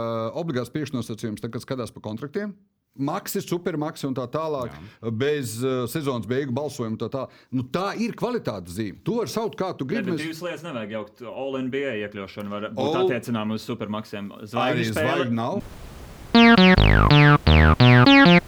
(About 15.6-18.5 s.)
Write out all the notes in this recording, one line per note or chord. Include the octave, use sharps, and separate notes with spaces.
A#3
F#3
G#1
D3
D#2
B2
C#4
F3